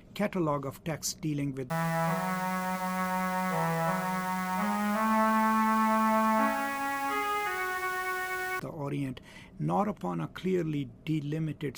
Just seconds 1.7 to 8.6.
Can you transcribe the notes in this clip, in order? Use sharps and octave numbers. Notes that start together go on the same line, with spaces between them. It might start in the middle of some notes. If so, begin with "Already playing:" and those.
Already playing: E3
F#3
F#3
E3
F#3
G#3
A3
C#4
G#4
F#4
F#4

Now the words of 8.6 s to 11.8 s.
the Orient nor upon a clearly delimited